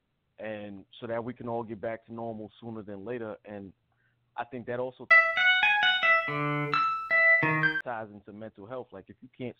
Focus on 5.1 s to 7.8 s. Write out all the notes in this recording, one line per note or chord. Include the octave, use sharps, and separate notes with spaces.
E5
F#5
G#5
F#5
E5
D3
E6
E5
D#3
G6